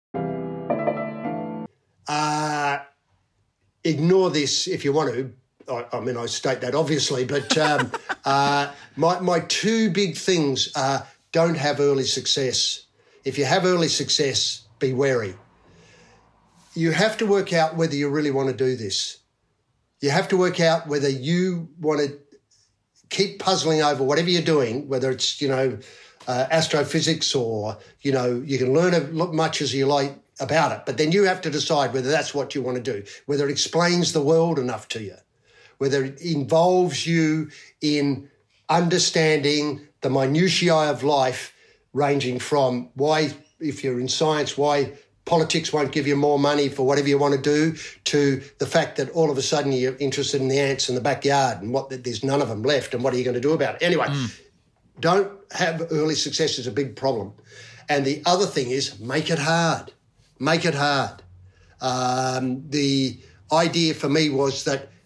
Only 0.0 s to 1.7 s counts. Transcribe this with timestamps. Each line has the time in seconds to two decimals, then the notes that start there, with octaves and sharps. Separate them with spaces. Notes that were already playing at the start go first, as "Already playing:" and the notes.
0.14 E2 C3 E3 G3 F5
0.69 D3 A3 E4 D5
0.79 E5
0.87 D5
0.97 E5
1.24 G2 E3 A3 F5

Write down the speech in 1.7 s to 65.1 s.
uh, ignore this if you want to. I, I mean, I state that obviously, but um, uh, my, my two big things are don't have early success. If you have early success, be wary. You have to work out whether you really want to do this. You have to work out whether you want to keep puzzling over whatever you're doing, whether it's, you know, uh, astrophysics or, you know, you can learn as much as you like about it, but then you have to decide whether that's what you want to do, whether it explains the world enough to you, whether it involves you in understanding the minutiae of life, ranging from why, if you're in science, why politics won't give you more money for whatever you want to do, to the fact that all of a sudden you're interested in the ants in the backyard and what there's none of them left, and what are you going to do about it? Anyway, don't have early success is a big problem. And the other thing is make it hard. Make it hard. Um, the idea for me was that